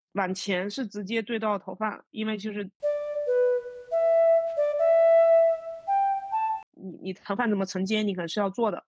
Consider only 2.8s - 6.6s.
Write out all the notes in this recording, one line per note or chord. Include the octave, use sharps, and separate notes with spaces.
D5
B4
E5
D5
E5
G5
A5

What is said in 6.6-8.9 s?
你你谈判怎么承接，你可能是要做的。